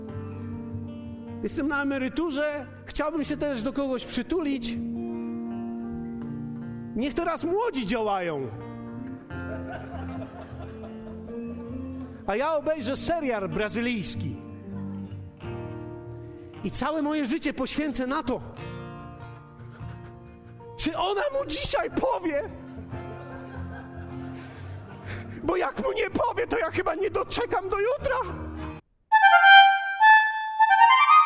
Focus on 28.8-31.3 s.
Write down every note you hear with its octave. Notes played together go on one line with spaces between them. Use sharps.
A5
G5
F5
G5
A5
A5
G5
A#5
C6
D6
D#6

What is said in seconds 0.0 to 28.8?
Jestem na emeryturze, chciałbym się też do kogoś przytulić. Niech teraz młodzi działają. A ja obejrzę serial brazylijski. I całe moje życie poświęcę na to. Czy ona mu dzisiaj powie? Bo jak mu nie powie, to ja chyba nie doczekam do jutra.